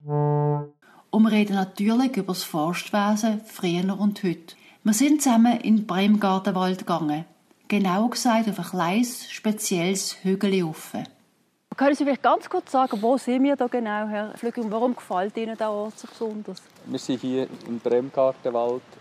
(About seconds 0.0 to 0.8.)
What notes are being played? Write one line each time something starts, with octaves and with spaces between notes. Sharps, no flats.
D3